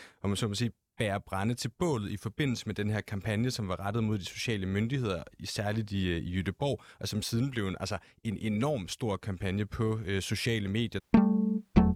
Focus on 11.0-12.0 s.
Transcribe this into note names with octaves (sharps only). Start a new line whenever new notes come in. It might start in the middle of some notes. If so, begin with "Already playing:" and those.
G3 A3
F1 E2 F#3 A3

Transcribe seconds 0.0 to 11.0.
om man så må sige, bære brænde til bålet i forbindelse med den her kampagne, som var rettet mod de sociale myndigheder, særligt i, øh, i Jødeborg, og som siden blev en, altså, en enorm stor kampagne på øh, sociale medier.